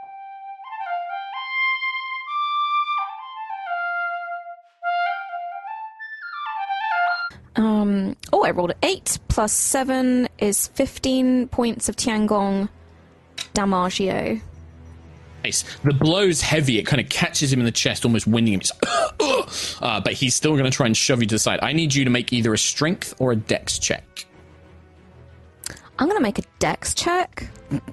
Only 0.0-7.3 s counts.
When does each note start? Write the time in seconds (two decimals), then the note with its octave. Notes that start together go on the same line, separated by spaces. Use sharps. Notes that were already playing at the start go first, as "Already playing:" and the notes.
Already playing: G5
0.64 C6
0.71 A5
0.79 G5
0.86 F5
1.10 G5
1.33 C6
2.26 D6
2.98 G5
3.09 A5
3.19 C6
3.36 A5
3.50 G5
3.67 F5
4.82 F5
5.06 G5
5.29 F5
5.52 G5
5.63 G5
5.68 A5
5.99 A6
6.10 A6
6.22 F6
6.33 D6
6.46 A5
6.57 G5
6.68 G5
6.81 A5
6.91 F5
7.07 F6